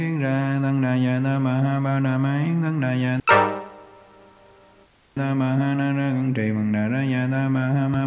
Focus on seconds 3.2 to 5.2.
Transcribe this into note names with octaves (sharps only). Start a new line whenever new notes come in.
G#2 G3 A#4 E6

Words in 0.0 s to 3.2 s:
kiến ra tấn đà ya ta ma ha ba đà ma yến tấn đà ya